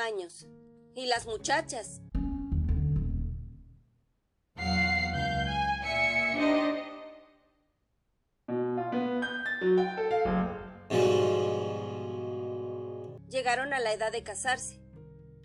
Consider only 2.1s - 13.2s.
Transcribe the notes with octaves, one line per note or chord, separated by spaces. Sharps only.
C#4
D#2
D3
D#1
E2 A#2 F#3 F5 F#5 C7
C#2 F5 G6
G#5
A#2 E5 G#5 C#7
D4 D#4 G4 C5 D#5
B2
F4
B3
G6
A6
F#3
G5
A4
F5
F#1
G#2 B2 F3 G3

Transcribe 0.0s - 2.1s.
años, y las muchachas